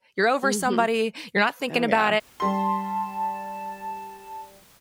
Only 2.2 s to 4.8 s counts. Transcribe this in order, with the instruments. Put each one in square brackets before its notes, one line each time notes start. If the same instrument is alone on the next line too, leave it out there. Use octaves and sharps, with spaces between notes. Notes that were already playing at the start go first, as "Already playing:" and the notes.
[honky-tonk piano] G3 C6 [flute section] A5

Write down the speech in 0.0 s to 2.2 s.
You're over mm-hmm. somebody, you're not thinking oh, about yeah.